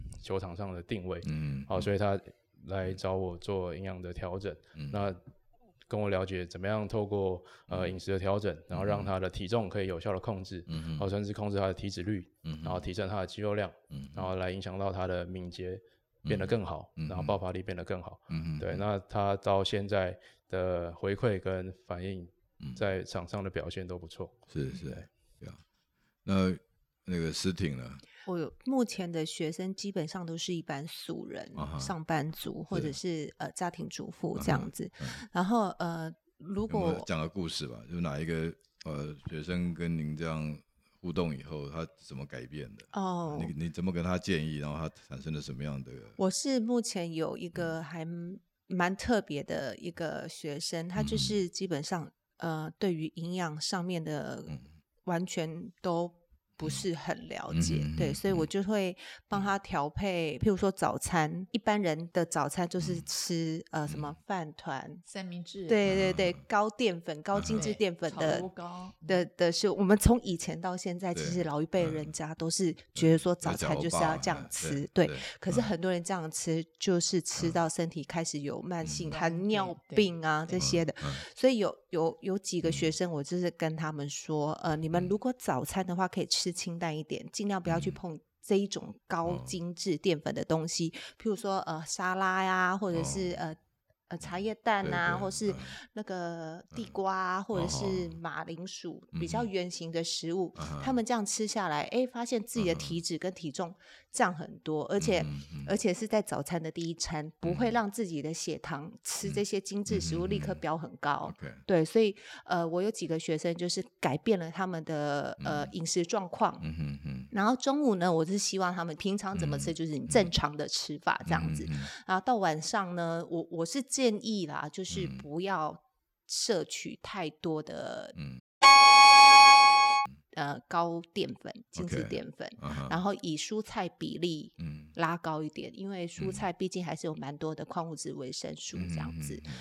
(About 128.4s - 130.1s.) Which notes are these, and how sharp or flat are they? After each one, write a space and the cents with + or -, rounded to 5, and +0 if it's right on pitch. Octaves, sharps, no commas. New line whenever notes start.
G#5 +0 C#6 +0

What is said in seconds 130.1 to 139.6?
呃高淀粉、精致淀粉，然后以蔬菜比例嗯。拉高一点，因为蔬菜毕竟还是有蛮多的矿物质、维生素这样子。